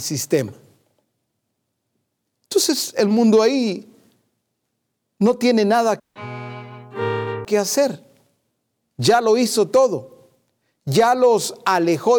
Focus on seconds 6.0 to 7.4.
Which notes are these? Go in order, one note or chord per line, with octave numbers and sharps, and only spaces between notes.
B2 G#3
A2 D3 G4 A#4